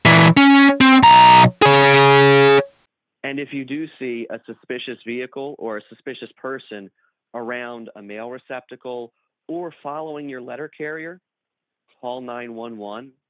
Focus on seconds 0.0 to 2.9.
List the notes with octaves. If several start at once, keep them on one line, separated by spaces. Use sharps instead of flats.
A#2 E3
C#4
C4
B1 A#5
G#4 C#5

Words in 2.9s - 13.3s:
And if you do see a suspicious vehicle or a suspicious person around a mail receptacle or following your letter carrier, call 911